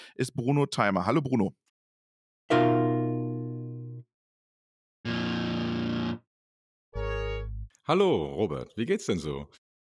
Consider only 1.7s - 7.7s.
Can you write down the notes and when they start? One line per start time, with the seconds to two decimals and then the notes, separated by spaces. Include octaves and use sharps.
2.50 B2 D#4 F4 A#4 E5
5.05 F2 A#2
6.95 G#1 G#4 A#4 C#5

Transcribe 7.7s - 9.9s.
Hallo Robert, wie geht's denn so?